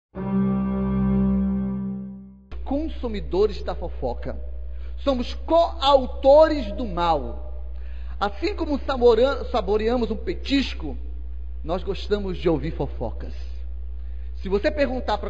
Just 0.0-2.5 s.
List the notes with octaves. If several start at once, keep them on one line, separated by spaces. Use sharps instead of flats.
C2 G3